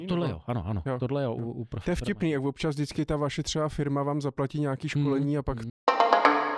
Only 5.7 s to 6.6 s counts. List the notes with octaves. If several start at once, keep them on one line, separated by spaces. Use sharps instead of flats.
C4
A#3
G#3
D3